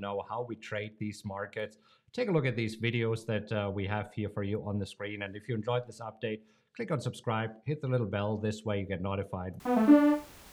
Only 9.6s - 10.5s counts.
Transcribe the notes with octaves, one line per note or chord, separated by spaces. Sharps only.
B3
A3
D4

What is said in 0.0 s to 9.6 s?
know how we trade these markets, take a look at these videos that uh, we have here for you on the screen. And if you enjoyed this update click on subscribe, hit the little bell. This way you get notified